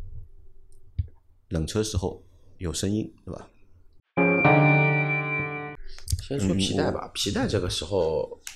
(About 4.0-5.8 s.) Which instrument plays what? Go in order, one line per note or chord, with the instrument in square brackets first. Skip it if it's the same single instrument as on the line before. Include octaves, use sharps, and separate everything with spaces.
[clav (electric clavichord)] F3 C#4 G#4 [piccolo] D7
[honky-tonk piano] D3 [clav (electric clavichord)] D#4 G4 D5